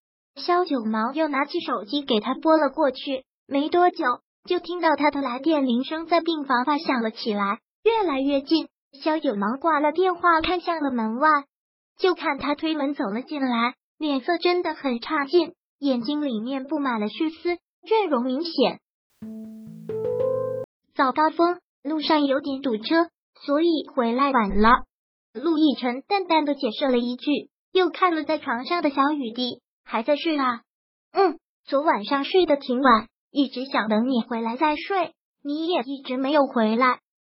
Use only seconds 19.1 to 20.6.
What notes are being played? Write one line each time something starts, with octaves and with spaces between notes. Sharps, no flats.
A3
A3
E3
A#2 A4
B4
A#2
C5
A#2